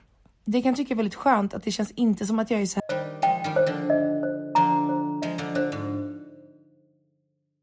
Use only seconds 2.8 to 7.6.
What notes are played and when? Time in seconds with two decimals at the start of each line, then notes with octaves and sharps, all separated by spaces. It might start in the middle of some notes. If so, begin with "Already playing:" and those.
Already playing: D#5
2.89 D#3 G3 C5
3.22 F3 G#3 G5
3.44 D#3 G3
3.56 C5
3.66 D3 F3
3.90 D#5
4.23 C5
4.55 D3 F3 A#5
4.89 C5
5.22 F3 G#3 D#5
5.38 D3 F3
5.55 D3 C5
5.72 G#2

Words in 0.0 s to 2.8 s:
Det kan tycka är väldigt skönt att det känns inte som att jag är så